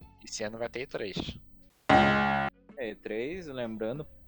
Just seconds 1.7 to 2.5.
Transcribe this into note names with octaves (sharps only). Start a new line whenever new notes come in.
C#2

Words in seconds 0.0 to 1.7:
Esse ano vai ter E3.